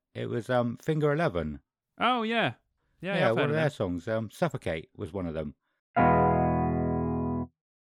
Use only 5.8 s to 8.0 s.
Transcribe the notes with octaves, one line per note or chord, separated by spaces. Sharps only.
E2 B2 G3 G#3 B3 F5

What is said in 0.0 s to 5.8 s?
It was um Finger Eleven. Oh yeah, yeah. Yeah, I've one of of their songs. Um, Suffocate was one of them,